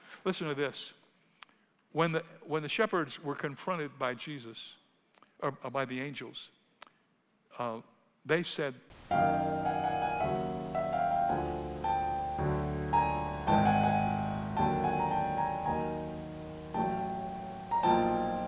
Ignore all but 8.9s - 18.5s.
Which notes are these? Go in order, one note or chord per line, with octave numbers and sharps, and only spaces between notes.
F#1 F#2 D#3 F5 G5
F#5 G#5
F#5 G#5
F#5 G#5
D#2 C#3 F#3 E5 F#5
E5 F#5
F5 G5
F5 G5
D2 D3 F3 F#5 G#5
G5 A5
D2 D3 F#3
G#5 A#5
G#1 G#2 E3 G5 A5
F#5 G#5
F#5 G#5
D#2 D3 F#3 G5 A5
F#5 G#5
A#5
G5 A5
G#5 A#5
D#2 D#3 F#3 G#5 A#5
A1 A2 F#3 G5 A5
A#5
B1 A#2 F3 G5 A5